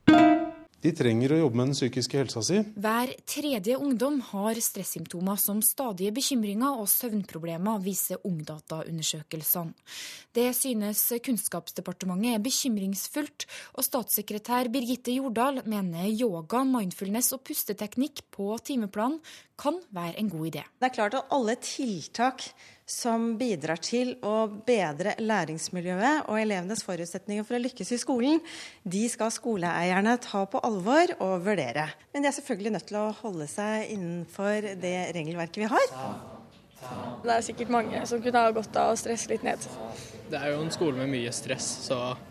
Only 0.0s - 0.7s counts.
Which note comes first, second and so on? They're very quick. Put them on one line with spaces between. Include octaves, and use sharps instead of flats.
D#4 F5 E4